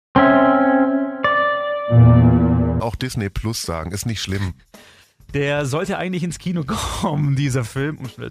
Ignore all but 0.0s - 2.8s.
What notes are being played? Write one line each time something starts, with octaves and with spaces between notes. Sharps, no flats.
C4 C#4 E5
D5
E2 A#2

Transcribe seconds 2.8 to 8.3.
auch Disney Plus sagen, ist nicht schlimm. Der sollte eigentlich ins Kino kommen, dieser Film, um schnell